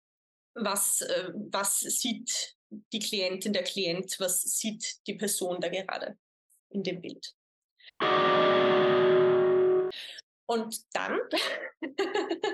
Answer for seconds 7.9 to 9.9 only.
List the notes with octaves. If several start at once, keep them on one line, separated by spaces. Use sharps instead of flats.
F#4 G#4 D5 D#5 F#5